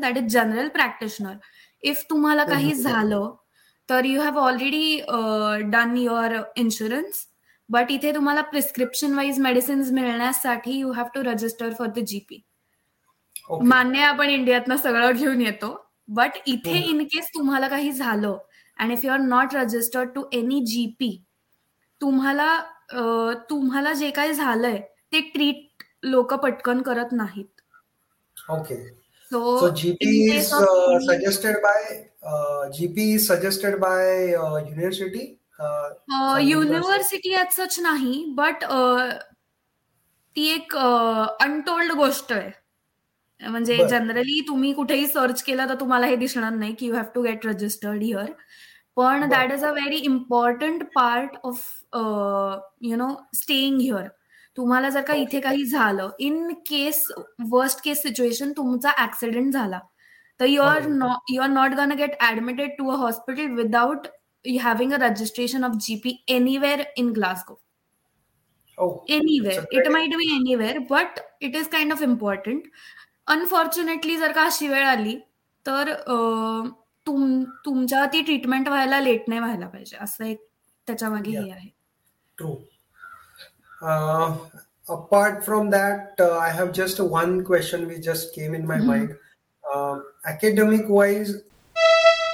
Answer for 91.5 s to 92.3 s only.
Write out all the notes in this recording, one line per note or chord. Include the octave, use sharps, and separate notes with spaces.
E5